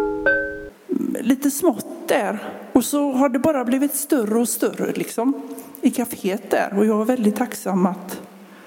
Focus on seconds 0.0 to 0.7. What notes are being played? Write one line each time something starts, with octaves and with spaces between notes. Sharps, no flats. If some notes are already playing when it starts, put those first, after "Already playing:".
Already playing: D#4 G#4 B4
C#5